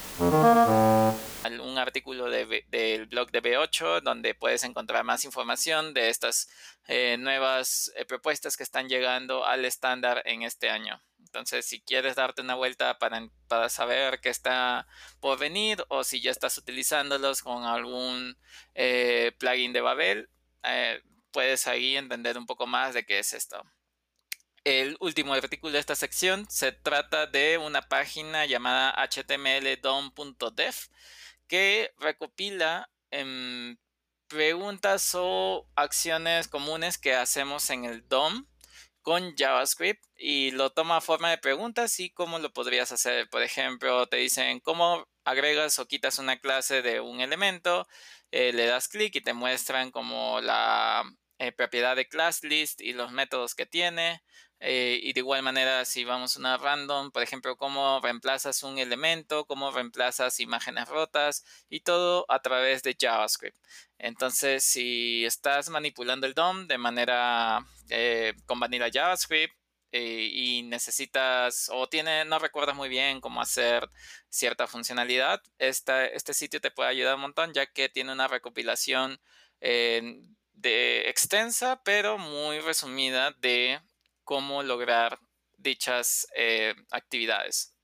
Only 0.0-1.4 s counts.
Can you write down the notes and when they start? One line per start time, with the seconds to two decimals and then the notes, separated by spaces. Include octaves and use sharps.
0.19 F2
0.31 D#3
0.43 A#3
0.54 A#3
0.66 A2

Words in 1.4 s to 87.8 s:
a un artículo del blog de B8 donde puedes encontrar más información de estas eh, nuevas eh, propuestas que están llegando al estándar en este año. Entonces, si quieres darte una vuelta para, para, saber qué está por venir o si ya estás utilizándolos con algún eh, plugin de Babel, puedes ahí entender un poco más de qué es esto. El último artículo de esta sección se trata de una página llamada htmldom.dev que recopila em, preguntas o acciones comunes que hacemos en el DOM con JavaScript y lo toma a forma de preguntas y cómo lo podrías hacer. Por ejemplo, te dicen cómo agregas o quitas una clase de un elemento, eh, le das clic y te muestran como la eh, propiedad de class list y los métodos que tiene. Eh, y de igual manera, si vamos a una random, por ejemplo, cómo reemplazas un elemento, cómo reemplazas imágenes rotas y todo a través de JavaScript. Entonces, si estás manipulando el DOM de manera eh, con vanilla JavaScript eh, y necesitas o tiene, no recuerdas muy bien cómo hacer cierta funcionalidad, este sitio te puede ayudar un montón ya que tiene una recopilación de extensa pero muy resumida de cómo lograr dichas eh, actividades.